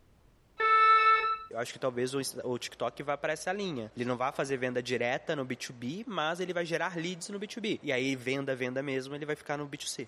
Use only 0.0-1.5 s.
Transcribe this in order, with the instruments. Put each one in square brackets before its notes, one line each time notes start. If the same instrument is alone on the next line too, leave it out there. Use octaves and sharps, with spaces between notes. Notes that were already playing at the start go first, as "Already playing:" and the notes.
[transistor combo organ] A4 [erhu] E6